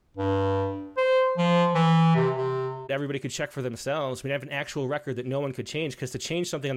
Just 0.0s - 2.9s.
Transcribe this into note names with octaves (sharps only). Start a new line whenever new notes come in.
G2
C5
F3
E3
C3
C3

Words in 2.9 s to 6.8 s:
Everybody could check for themselves. We'd have an actual record that no one could change because to change something on